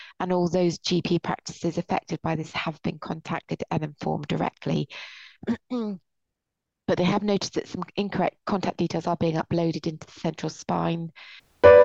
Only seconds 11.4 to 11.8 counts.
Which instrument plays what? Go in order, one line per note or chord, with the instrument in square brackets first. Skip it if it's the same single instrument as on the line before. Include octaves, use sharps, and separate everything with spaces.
[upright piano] B4 D5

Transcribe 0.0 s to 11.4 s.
and all those GP practices affected by this have been contacted and informed directly. but they have noticed that some incorrect contact details are being uploaded into the central spine